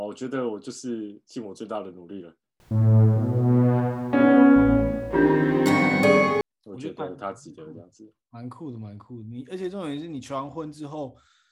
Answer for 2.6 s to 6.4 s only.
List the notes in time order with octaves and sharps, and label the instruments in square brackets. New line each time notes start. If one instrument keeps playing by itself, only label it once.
[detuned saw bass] A2
B2
[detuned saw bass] B3 [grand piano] C#4
[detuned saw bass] A1
[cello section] D#3 F3 C4 [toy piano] D4 F4 G4
[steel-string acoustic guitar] G2 B3 G5 [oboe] C#6
[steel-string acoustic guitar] G#4 [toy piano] A4 D5